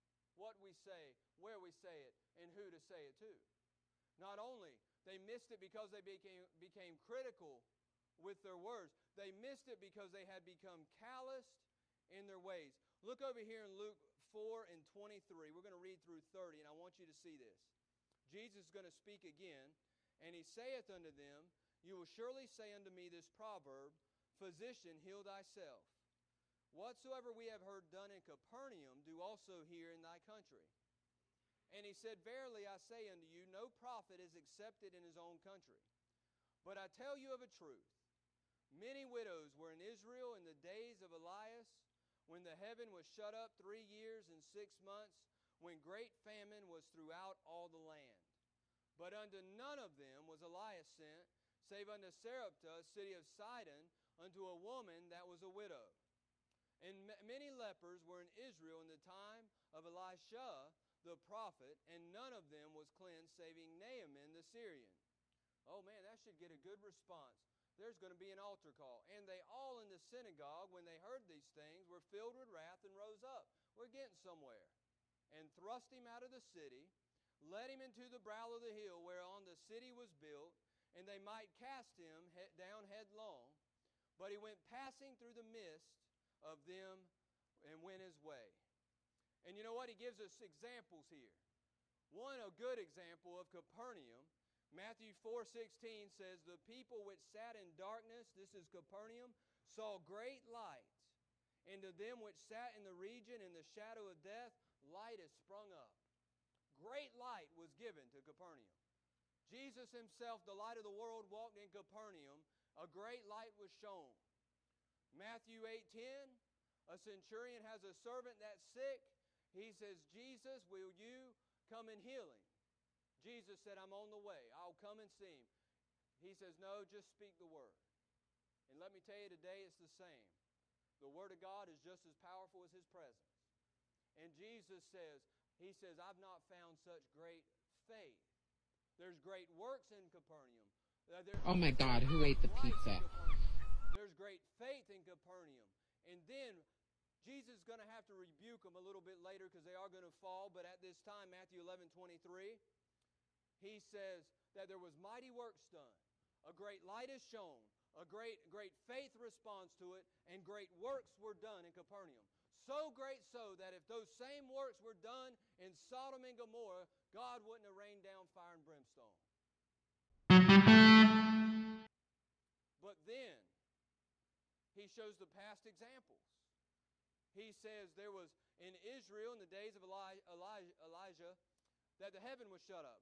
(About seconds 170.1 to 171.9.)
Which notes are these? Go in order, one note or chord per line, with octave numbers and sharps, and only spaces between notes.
F#3
G3
A3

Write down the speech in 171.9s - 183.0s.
But then, he shows the past examples. He says there was in Israel in the days of Elijah, Elijah that the heaven was shut up.